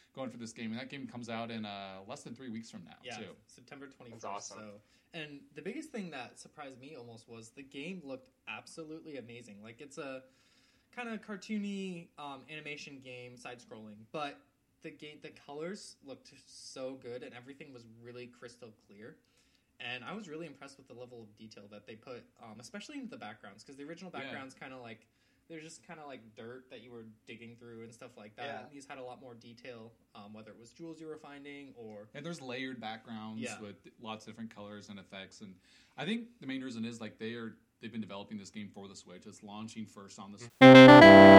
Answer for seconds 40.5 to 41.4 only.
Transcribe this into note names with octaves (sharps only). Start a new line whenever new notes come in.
C3 C4
C4
D4
G2 E4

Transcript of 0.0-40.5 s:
going for this game and that game comes out in uh, less than three weeks from now yeah, too September twenty first. Awesome. So and the biggest thing that surprised me almost was the game looked absolutely amazing. Like it's a kind of cartoony um, animation game, side scrolling, but the game, the colors looked so good, and everything was really crystal clear. And I was really impressed with the level of detail that they put, um, especially into the backgrounds, because the original Yeah. backgrounds kind of like they're just kind of like dirt that you were digging through and stuff like that. Yeah. These had a lot more detail, um, whether it was jewels you were finding or And there's layered backgrounds Yeah. with lots of different colors and effects. And I think the main reason is like they are they've been developing this game for the Switch. It's launching first on the Mm-hmm.